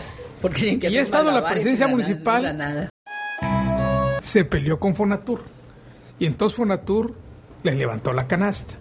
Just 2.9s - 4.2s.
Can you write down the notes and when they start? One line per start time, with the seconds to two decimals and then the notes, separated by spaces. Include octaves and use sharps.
3.09 G#5
3.42 C2 B2 E4
3.79 C#5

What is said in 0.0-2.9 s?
Porque que y hacer ha estado en la presidencia municipal, la nada.